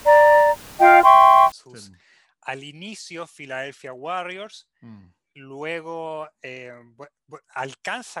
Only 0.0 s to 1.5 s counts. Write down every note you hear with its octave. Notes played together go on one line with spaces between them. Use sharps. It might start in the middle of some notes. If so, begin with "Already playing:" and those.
D5 A#5
F4 D#5 F5 G5
E5 G5 C6 C#6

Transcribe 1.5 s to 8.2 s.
sus. Sí. Al inicio, Philadelphia Warriors. Mm, Luego eh, alcanza